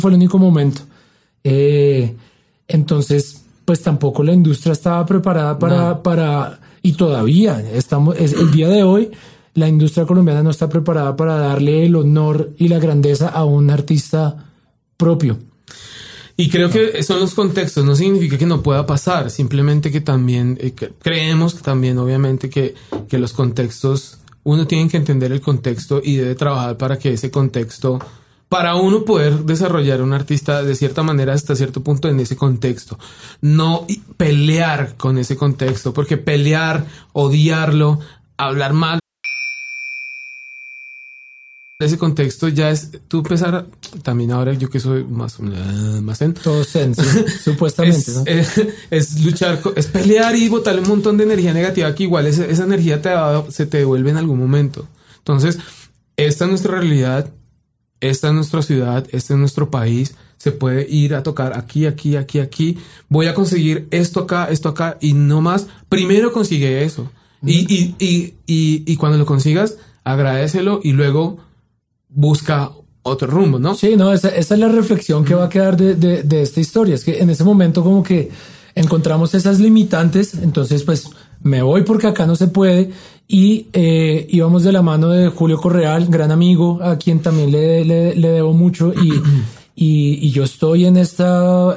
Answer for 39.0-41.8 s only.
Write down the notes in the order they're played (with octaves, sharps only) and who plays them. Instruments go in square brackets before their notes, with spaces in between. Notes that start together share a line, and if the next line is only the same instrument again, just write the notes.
[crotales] D7 D#7